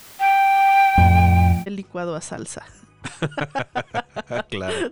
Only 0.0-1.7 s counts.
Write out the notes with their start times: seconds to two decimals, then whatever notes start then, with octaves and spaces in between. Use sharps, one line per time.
0.20 G5
0.97 F2 A2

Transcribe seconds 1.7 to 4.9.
el licuado a salsa. claro.